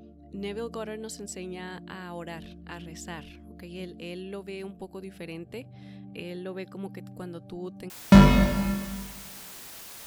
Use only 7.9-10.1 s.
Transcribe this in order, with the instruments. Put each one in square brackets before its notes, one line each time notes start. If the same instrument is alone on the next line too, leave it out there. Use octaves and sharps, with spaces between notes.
[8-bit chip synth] G1 G3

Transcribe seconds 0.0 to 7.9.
Neville Goddard nos enseña a orar, a rezar, él, lo ve un poco diferente. Él lo ve como que cuando tú